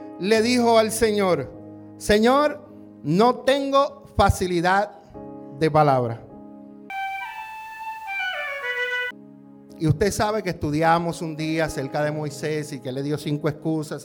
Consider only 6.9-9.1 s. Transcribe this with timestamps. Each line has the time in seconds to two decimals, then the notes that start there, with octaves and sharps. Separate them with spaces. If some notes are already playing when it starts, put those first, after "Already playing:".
Already playing: G5
7.21 B5
7.25 A5
8.06 G5
8.19 F#5
8.34 D5
8.47 C#5
8.62 B4
8.76 B4
8.90 B4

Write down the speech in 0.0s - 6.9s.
le dijo al Señor, Señor, no tengo facilidad de palabra.